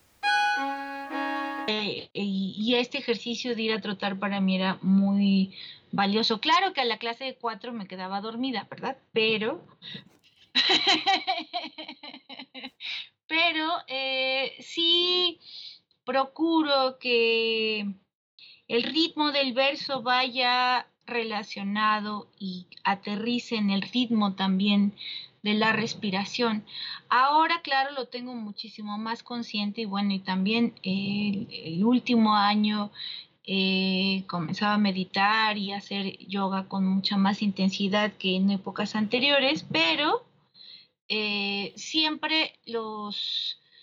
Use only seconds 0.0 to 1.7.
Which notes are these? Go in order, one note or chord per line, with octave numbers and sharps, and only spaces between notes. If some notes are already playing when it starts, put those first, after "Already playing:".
G#5 F#6
C#4
C#4 D#4